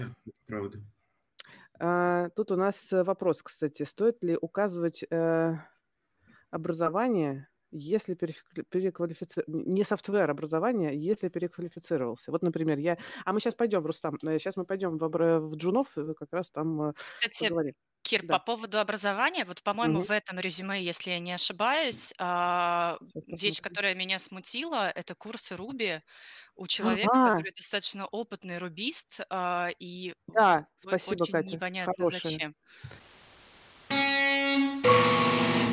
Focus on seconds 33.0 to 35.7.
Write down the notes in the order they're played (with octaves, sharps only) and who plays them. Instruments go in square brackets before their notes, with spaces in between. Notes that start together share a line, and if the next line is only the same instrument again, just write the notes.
[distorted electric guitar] C#4
[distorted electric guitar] E2 A#2 [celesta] B4 C#6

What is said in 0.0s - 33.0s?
Да, правда. А, тут у нас вопрос, кстати, стоит ли указывать э, образование если переквалифицировался, не software образование, если переквалифицировался. Вот, например, я... А мы сейчас пойдем, Рустам, сейчас мы пойдем в, в Джунов, как раз там Кстати, поговорим. Кир, да. по поводу образования, вот, по-моему, угу. в этом резюме, если я не ошибаюсь, а, вещь, которая меня смутила, это курсы Ruby у человека, ага. который достаточно опытный рубист, а, и да, спасибо, очень Катя. непонятно Хорошая. зачем.